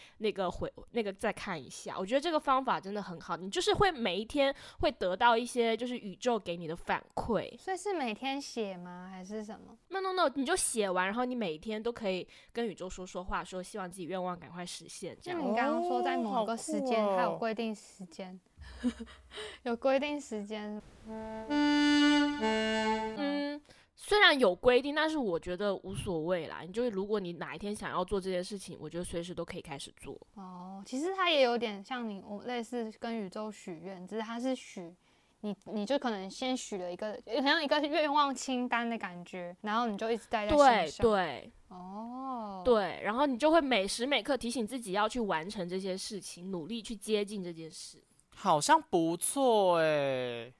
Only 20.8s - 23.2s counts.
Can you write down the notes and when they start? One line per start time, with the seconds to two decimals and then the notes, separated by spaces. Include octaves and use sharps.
21.03 A3
21.49 D4
22.40 A3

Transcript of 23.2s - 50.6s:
嗯，虽然有规定，但是我觉得无所谓啦。你就是如果你哪一天想要做这件事情，我觉得随时都可以开始做。哦，其实它也有点像你，我类似跟宇宙许愿，只是它是许你，你就可能先许了一个，很像一个愿望清单的感觉，然后你就一直带在对心上。对哦，对，然后你就会每时每刻提醒自己要去完成这些事情，努力去接近这件事。好像不错哎。